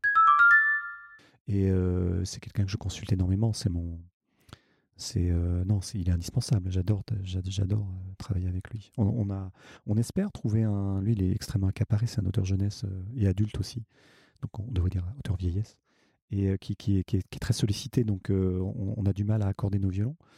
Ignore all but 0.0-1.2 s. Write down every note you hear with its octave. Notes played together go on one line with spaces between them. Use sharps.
G#6
E6
D6
F6
A6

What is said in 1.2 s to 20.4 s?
Et euh, c'est quelqu'un que je consulte énormément. C'est mon, c'est non, il est indispensable. J'adore, j'ad- j'adore travailler avec lui. On, on a, on espère trouver un. Lui, il est extrêmement accaparé. C'est un auteur jeunesse et adulte aussi. Donc, on devrait dire auteur vieillesse et euh, qui, qui, est, qui, est, qui est très sollicité. Donc, euh, on, on a du mal à accorder nos violons